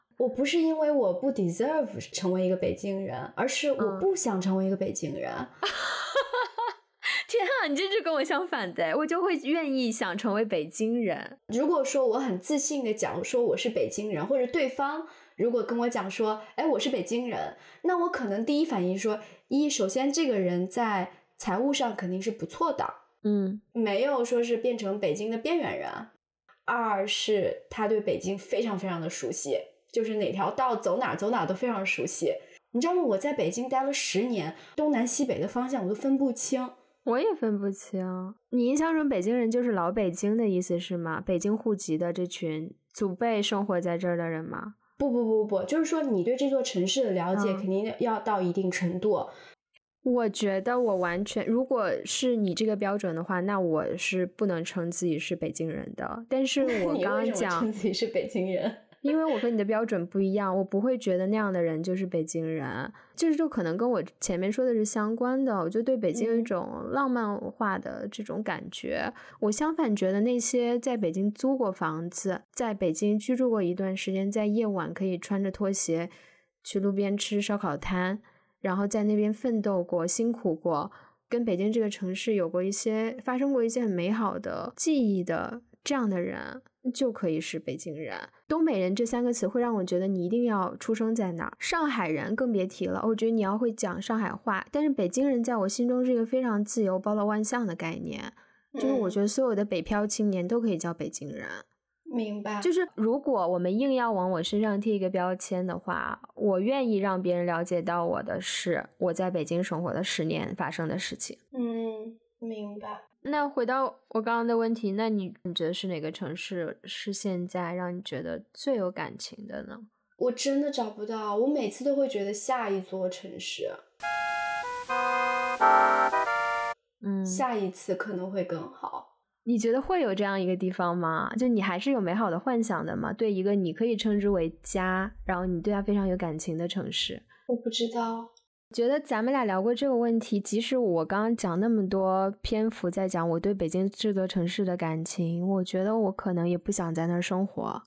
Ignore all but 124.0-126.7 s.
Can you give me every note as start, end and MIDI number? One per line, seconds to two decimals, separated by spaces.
124.03 124.61 77
124.03 124.61 80
124.63 124.82 71
124.89 125.55 59
124.89 125.55 72
124.89 125.55 84
124.89 125.55 87
125.60 126.07 57
125.60 126.07 60
125.60 126.07 62
125.60 126.07 67
125.60 126.07 69
125.60 126.07 70
126.12 126.23 64
126.12 126.23 67
126.12 126.23 71
126.12 126.23 75
126.26 126.72 70
126.26 126.72 74
126.26 126.72 77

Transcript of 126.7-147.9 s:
嗯，下一次可能会更好。你觉得会有这样一个地方吗？就你还是有美好的幻想的吗？对一个你可以称之为家，然后你对它非常有感情的城市？我不知道。觉得咱们俩聊过这个问题，即使我刚刚讲那么多篇幅在讲我对北京这座城市的感情，我觉得我可能也不想在那儿生活。